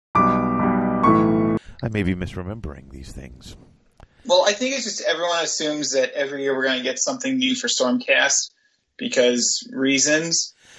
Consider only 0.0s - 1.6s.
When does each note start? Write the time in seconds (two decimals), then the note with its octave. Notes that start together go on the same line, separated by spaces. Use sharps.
0.15 B1 B2 G3 D6
0.59 B1 B2 G3
1.03 B1 A2 E3 A3 C#6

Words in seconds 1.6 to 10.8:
I may be misremembering these things. Well, I think it's just everyone assumes that every year we're going to get something new for Stormcast because reasons.